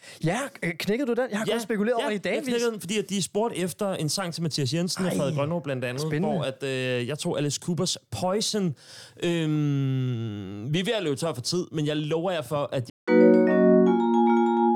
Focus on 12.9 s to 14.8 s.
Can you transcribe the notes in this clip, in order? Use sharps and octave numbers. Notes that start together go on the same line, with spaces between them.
F#3 A#3 D#4 F#4 B4
C#5
C#5
F#3 A#3 C#4 F#4 D#5
A#3 F4 G#5
A#5
G#5
A#3 F4 A#5
G#5
A#5
G#5